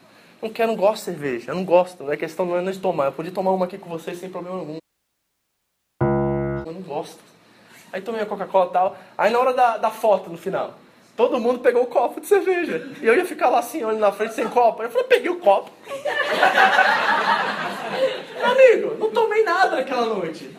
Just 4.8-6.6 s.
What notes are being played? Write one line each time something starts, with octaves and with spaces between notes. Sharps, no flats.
C#2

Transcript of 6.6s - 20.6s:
Eu não gosto. Aí tomei a Coca-Cola e tal. Aí na hora da, da foto, no final, todo mundo pegou o copo de cerveja. E eu ia ficar lá assim, olhando na frente, sem copo. Aí eu falei, peguei o copo. Amigo, não tomei nada naquela noite.